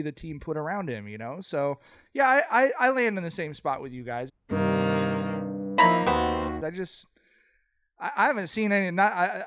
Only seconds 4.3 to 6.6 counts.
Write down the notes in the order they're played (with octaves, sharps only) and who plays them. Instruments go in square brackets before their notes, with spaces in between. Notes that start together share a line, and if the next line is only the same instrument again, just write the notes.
[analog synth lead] G2 [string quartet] C3 D#3 A#3
[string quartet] F3 A#3 D#4 [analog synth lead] E4 [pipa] C#5 A#5 B5
[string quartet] D#2 [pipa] C3 B3 C4 [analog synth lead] F#4